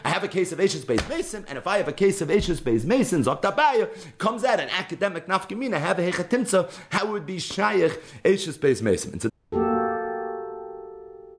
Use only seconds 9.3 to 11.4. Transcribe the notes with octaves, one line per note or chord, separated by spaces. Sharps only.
A#3 F#4 G4 A4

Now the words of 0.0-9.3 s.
I have a case of Ashes Beis Mason, and if I have a case of Ashes Beis Mason, Zoktabaya comes out an academic nafkamina, have a hechatimsa, how would be Shayach Ashes Beis Mason?